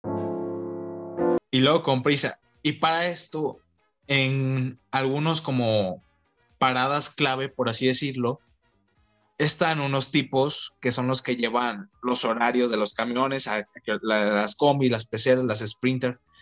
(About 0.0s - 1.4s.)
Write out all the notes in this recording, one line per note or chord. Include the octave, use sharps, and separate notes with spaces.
G#2 F3 A3 C#4
F3 B3 D4 F4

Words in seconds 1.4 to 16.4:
Y luego con prisa. Y para esto, en algunos como paradas clave, por así decirlo, están unos tipos que son los que llevan los horarios de los camiones, a- la- las combis, las peceras, las sprinter,